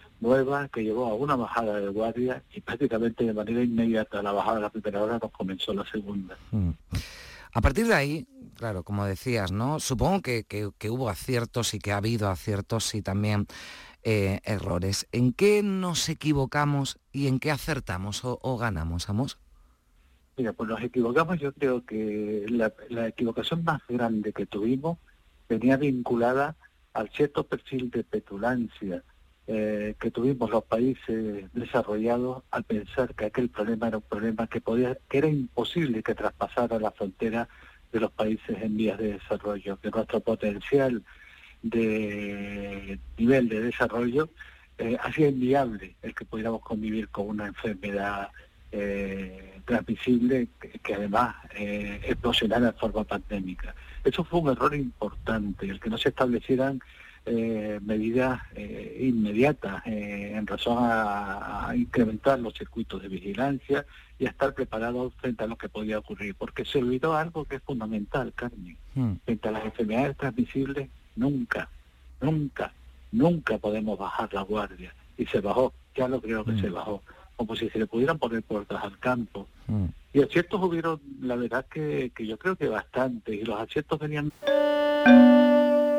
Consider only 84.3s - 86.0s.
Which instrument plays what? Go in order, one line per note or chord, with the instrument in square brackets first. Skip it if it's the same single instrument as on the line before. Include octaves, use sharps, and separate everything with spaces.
[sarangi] D4 [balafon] C#5
[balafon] B3 C#5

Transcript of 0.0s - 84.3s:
nueva que llevó a una bajada de guardia y prácticamente de manera inmediata la bajada de la primera hora nos comenzó la segunda. Mm. A partir de ahí, claro, como decías, ¿no? Supongo que, que- que hubo aciertos y que ha habido aciertos y también eh, errores. ¿En qué nos equivocamos y en qué acertamos o, o ganamos, Amos? Mira, pues nos equivocamos, yo creo que la, la equivocación más grande que tuvimos venía vinculada al cierto perfil de petulancia eh, que tuvimos los países desarrollados al pensar que aquel problema era un problema que podía, que era imposible que traspasara la frontera de los países en vías de desarrollo, que nuestro potencial de nivel de desarrollo eh, hacía inviable el que pudiéramos convivir con una enfermedad eh, transmisible que, además eh, explosionara de forma pandémica. Eso fue un error importante, el que no se establecieran eh, medidas eh, inmediatas eh, en razón a, a incrementar los circuitos de vigilancia y a estar preparados frente a lo que podía ocurrir, porque se olvidó algo que es fundamental, Carmen. Mm. Frente a las enfermedades transmisibles, nunca, nunca, nunca podemos bajar la guardia. Y se bajó, ya lo creo que Mm. se bajó, como si se le pudieran poner puertas al campo. Mm. Y aciertos hubieron, la verdad que, que yo creo que bastante, y los aciertos venían